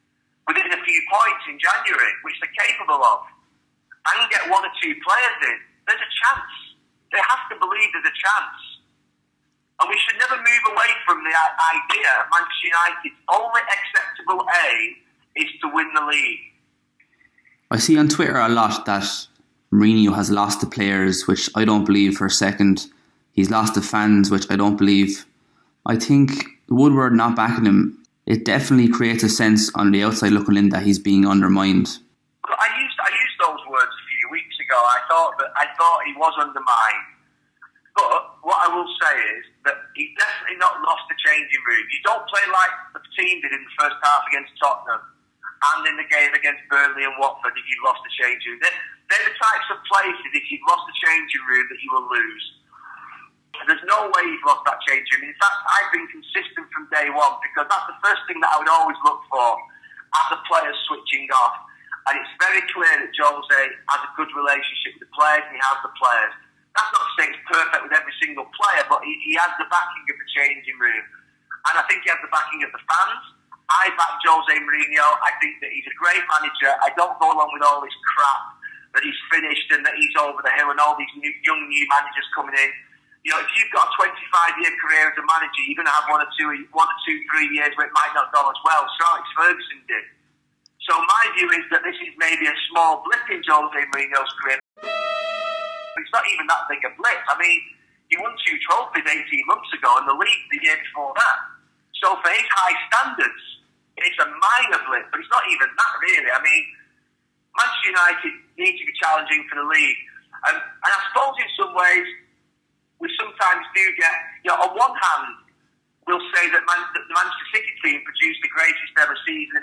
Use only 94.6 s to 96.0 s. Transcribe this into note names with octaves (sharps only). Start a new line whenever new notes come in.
D#5 E5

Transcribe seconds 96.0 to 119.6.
but it's not even that big a blip. I mean, he won two trophies 18 months ago in the league the year before that. So for his high standards, it's a minor blip, but it's not even that really. I mean, Manchester United need to be challenging for the league. And, and I suppose in some ways, we sometimes do get, you know, on one hand, we'll say that, Man, that the Manchester City team produced the greatest ever season in